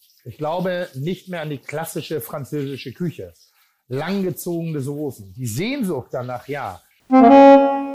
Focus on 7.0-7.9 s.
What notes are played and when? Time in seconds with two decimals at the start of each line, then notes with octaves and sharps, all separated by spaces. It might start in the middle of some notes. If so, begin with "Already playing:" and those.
7.12 C4
7.21 A#3
7.29 C#4